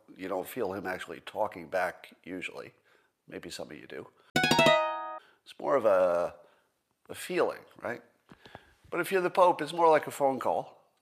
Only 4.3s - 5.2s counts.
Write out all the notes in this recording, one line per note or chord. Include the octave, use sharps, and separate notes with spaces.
F#5
G#5
A#5
E5
D#5